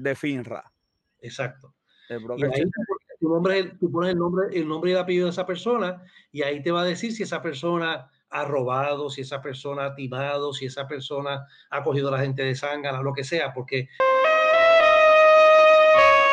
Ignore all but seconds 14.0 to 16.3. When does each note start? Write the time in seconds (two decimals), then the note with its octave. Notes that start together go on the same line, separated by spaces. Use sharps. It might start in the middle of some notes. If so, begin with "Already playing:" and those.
Already playing: C5
14.25 D#5
14.54 E5
14.82 D#5
15.95 C#5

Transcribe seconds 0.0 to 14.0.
de FINRA. Exacto. El broker y tú, pones el nombre, el nombre y el apellido de esa persona y ahí te va a decir si esa persona ha robado, si esa persona ha timado, si esa persona ha cogido a la gente de sangre, lo que sea, porque